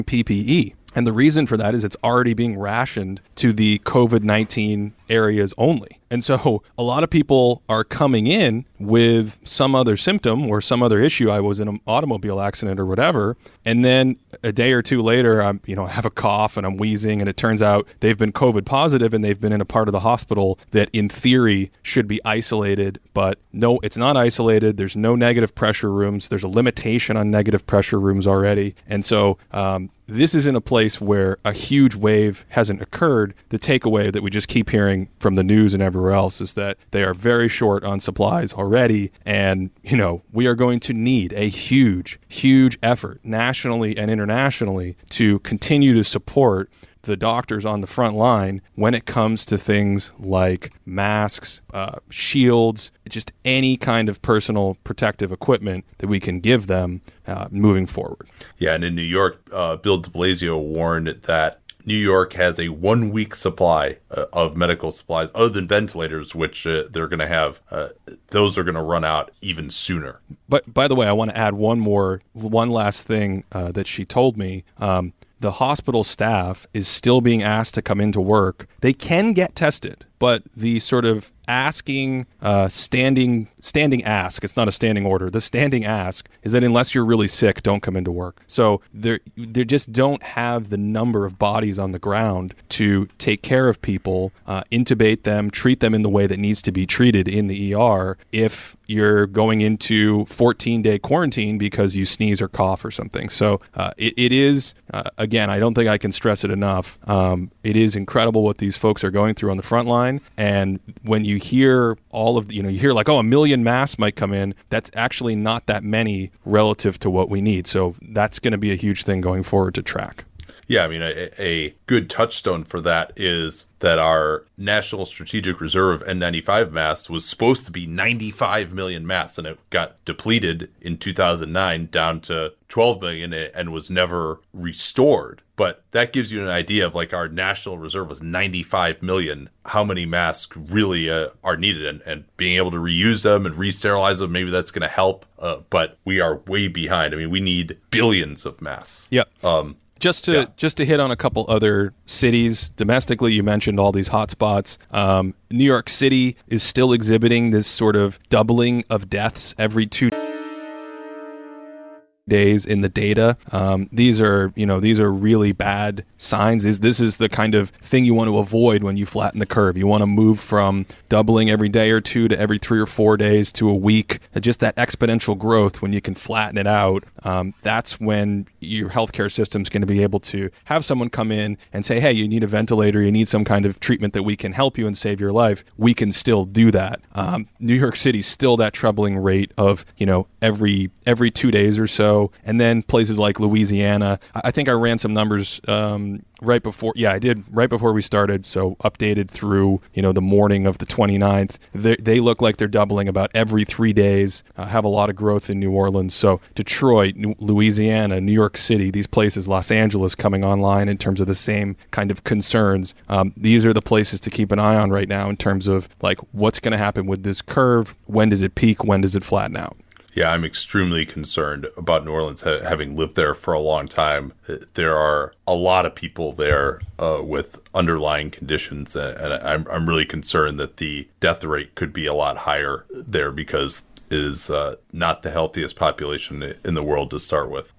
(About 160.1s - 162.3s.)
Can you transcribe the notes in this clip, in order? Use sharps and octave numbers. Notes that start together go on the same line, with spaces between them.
D4 D#4 A4 D#5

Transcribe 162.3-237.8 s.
days in the data. Um, these are you know these are really bad signs. Is this is the kind of thing you want to avoid when you flatten the curve. You want to move from doubling every day or two to every three or four days to a week. Just that exponential growth when you can flatten it out. Um, that's when your healthcare system is going to be able to have someone come in and say, "Hey, you need a ventilator. You need some kind of treatment that we can help you and save your life." We can still do that. Um, New York City's still that troubling rate of you know every every two days or so, and then places like Louisiana. I think I ran some numbers. Um, right before yeah i did right before we started so updated through you know the morning of the 29th they, they look like they're doubling about every three days uh, have a lot of growth in new orleans. So detroit New- louisiana new york city these places los angeles coming online in terms of the same kind of concerns. Um, these are the places to keep an eye on right now in terms of like what's going to happen with this curve? When does it peak? When does it flatten out Yeah, I'm extremely concerned about New Orleans. Ha- having lived there for a long time, there are a lot of people there uh, with underlying conditions, and I'm I'm really concerned that the death rate could be a lot higher there because it is uh, not the healthiest population in the world to start with.